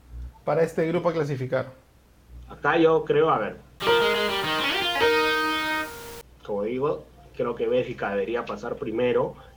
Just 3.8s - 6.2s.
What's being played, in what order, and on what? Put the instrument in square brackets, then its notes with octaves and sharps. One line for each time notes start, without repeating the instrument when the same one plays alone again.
[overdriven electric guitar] G3
[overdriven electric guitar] F3 [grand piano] A#4
[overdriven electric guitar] G#3
G#3
G3
D#3
C4
C#4
G4
F4
C#4
[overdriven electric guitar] D#4 [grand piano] A#4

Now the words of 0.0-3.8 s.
para este grupo a clasificar? Acá yo creo, a ver,